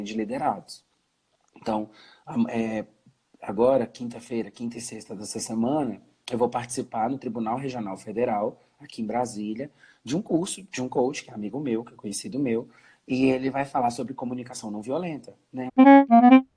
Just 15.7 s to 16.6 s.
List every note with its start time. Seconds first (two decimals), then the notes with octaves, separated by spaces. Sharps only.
15.78 C4
15.85 C#4
16.11 A#3
16.21 B3
16.31 C4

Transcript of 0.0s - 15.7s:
de liderados. Então, é, agora, quinta-feira, quinta e sexta dessa semana, eu vou participar no Tribunal Regional Federal, aqui em Brasília, de um curso de um coach, que é amigo meu, que é conhecido meu, e ele vai falar sobre comunicação não violenta, né?